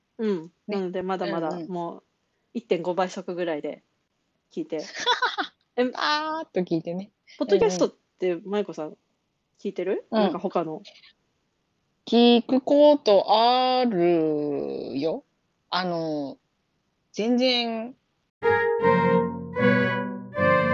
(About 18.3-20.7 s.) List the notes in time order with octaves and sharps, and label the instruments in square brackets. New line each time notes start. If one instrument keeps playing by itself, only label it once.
[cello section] G#4 A#4
F#2 C#3 F3 A#3 A#4 C5
B2 G3 B3 B4 C#5
G2 D3 F3 A#3 C5 D5